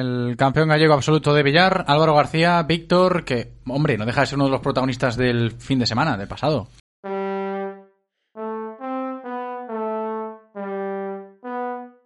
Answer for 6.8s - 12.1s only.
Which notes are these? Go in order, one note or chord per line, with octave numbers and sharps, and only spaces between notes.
G3
A3
C4
B3
A3
G3
B3